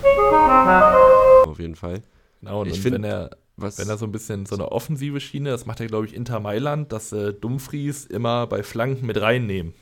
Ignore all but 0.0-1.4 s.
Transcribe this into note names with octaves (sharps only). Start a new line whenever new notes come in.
C#5
G#4
D#4
C4
F#3
D#5
C5
C5
C5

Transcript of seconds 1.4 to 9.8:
auf jeden Fall. Genau, und, ich und find, wenn er was, wenn er so ein bisschen so eine offensive Schiene, das macht er, glaube ich, Inter Mailand, dass äh, Dumfries immer bei Flanken mit reinnehmen.